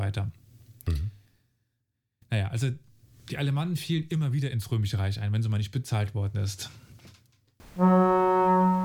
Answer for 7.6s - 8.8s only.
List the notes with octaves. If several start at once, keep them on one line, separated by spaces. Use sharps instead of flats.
F#3